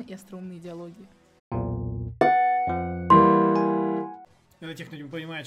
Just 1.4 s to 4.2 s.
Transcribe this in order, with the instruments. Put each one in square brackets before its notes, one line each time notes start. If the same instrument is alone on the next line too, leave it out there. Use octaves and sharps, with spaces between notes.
[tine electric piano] B1 E2 A#2
[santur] F#5 [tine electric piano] A6
[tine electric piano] F2 F3
[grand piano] E3 G3 A#3 [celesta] C6
[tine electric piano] G#5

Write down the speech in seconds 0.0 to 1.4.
и остроумной идеологии.